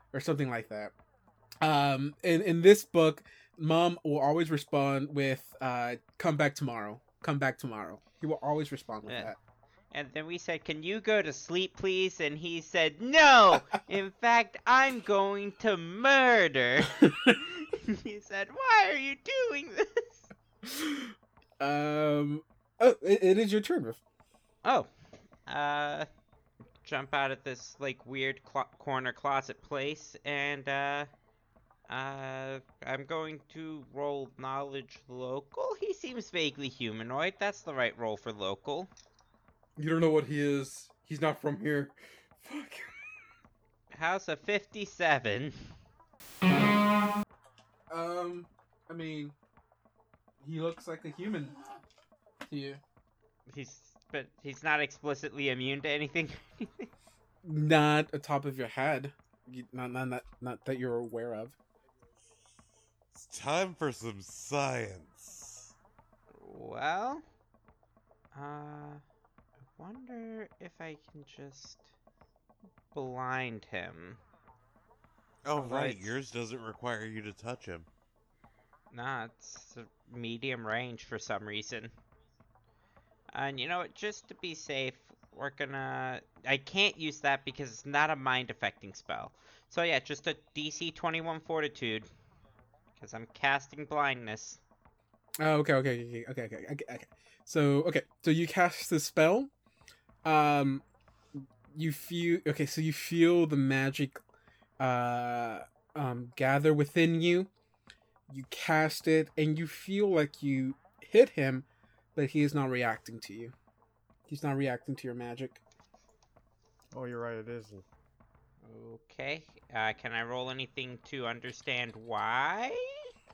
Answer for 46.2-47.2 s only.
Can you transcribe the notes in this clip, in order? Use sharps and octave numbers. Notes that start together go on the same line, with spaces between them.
F#3
C#3
G#3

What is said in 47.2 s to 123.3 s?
Um. I mean, he looks like a human to you. He's but he's not explicitly immune to anything. Not atop of your head. Not, not, not, not that you're aware of. It's time for some science. well, uh, I wonder if I can just blind him. Oh, right. Right. Yours doesn't require you to touch him. Nah, it's medium range for some reason. And you know what? Just to be safe, we're gonna. I can't use that because it's not a mind affecting spell. So yeah, just a DC 21 Fortitude. Because I'm casting blindness. Oh, okay, okay, okay, okay, okay, okay, okay. So, okay, so you cast the spell. Um, you feel okay. So you feel the magic, uh, um, gather within you. You cast it, and you feel like you hit him, but he is not reacting to you. He's not reacting to your magic. Oh, you're right. It is. Okay. Uh, can I roll anything to understand why?